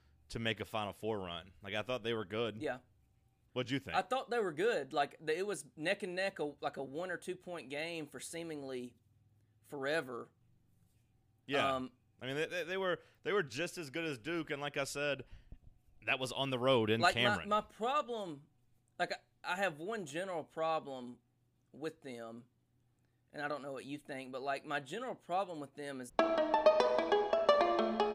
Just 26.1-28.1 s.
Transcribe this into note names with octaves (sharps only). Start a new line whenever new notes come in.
E4
D#4
A5
D#5
B4
E4
G#4
E5
D5
F4
A3
G#4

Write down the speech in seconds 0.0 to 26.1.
to make a Final Four run. Like I thought they were good. Yeah. What'd you think? I thought they were good. Like it was neck and neck, a, like a one or two point game for seemingly forever. yeah. um, I mean, they- they, were they were just as good as Duke, and like I said, that was on the road in Like my, Cameron. my problem, like I, I have one general problem with them, and I don't know what you think, but like my general problem with them is